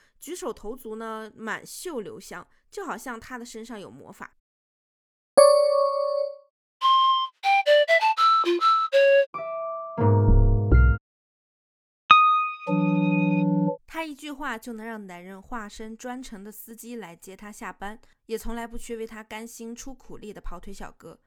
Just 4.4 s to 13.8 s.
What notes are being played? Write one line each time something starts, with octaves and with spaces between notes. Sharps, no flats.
C#5 D5 C#6
C6
G5
D5
E5
A5
E6
F4
E6
C#5
E5 D6
G#2 B2 A#3
D1
B1 F6 C7
D#6
E3 F#3 D4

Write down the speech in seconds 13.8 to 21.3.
她一句话就能让男人化身专程的司机来接她下班，也从来不缺为她甘心出苦力的跑腿小哥。